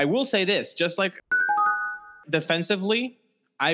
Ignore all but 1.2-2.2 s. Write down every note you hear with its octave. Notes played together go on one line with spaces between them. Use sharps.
F#6
G6
G#5
D#6
F#6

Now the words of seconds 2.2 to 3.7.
defensively, I